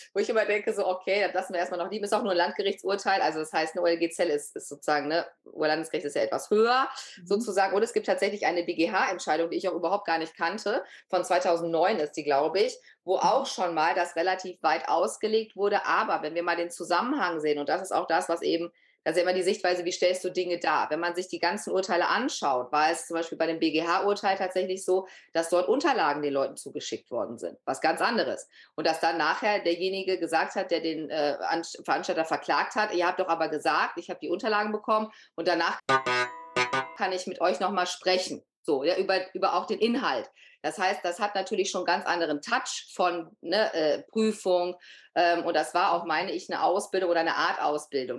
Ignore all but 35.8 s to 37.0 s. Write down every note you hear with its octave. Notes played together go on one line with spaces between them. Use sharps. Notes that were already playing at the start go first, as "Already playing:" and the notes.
C3
B2
B2
C3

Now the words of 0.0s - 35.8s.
wo ich immer denke, so, okay, das lassen wir erstmal noch lieben, ist auch nur ein Landgerichtsurteil, also das heißt, eine OLG-Zelle ist, ist sozusagen, ne, Oberlandesgericht ist ja etwas höher, mhm. sozusagen, und es gibt tatsächlich eine BGH-Entscheidung, die ich auch überhaupt gar nicht kannte, von 2009 ist die, glaube ich, wo mhm. auch schon mal das relativ weit ausgelegt wurde, aber wenn wir mal den Zusammenhang sehen, und das ist auch das, was eben das ist ja immer die Sichtweise, wie stellst du Dinge dar? Wenn man sich die ganzen Urteile anschaut, war es zum Beispiel bei dem BGH-Urteil tatsächlich so, dass dort Unterlagen den Leuten zugeschickt worden sind. Was ganz anderes. Und dass dann nachher derjenige gesagt hat, der den äh, Veranstalter verklagt hat, ihr habt doch aber gesagt, ich habe die Unterlagen bekommen und danach